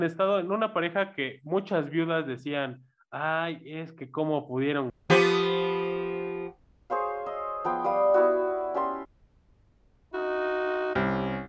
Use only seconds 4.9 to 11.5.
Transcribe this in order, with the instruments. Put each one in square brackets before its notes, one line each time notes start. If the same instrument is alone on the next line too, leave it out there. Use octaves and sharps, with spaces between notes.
[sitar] F3 B3 G4
[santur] G#4 C5 C#5 F5
D#5 E6
F3 B3 G5
G3 D5 F5 D#6
B3 E4 F#4
C#4 G4 A5 C6
[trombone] D#4 [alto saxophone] F#4
[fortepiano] C2 [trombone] C#4 [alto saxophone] G4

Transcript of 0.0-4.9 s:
estado en una pareja que muchas viudas decían ay, es que cómo pudieron